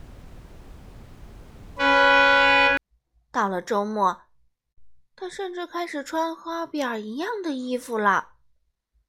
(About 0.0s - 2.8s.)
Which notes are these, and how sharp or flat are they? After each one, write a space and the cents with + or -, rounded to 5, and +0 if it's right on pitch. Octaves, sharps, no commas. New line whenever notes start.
C#4 +0 B4 +0